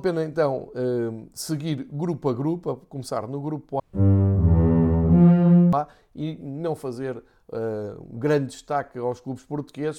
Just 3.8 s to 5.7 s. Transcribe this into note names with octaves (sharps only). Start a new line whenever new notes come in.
G2
E2
F3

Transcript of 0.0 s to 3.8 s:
pena então uh, seguir grupo a grupo, a começar no grupo